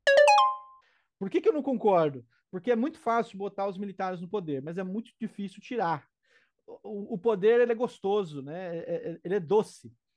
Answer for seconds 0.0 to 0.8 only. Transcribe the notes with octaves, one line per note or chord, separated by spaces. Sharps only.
C#5
D5
G#5
C6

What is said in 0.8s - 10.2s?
Por que, que eu não concordo? Porque é muito fácil botar os militares no poder, mas é muito difícil tirar. O, poder ele é gostoso, né? É- é- ele é doce.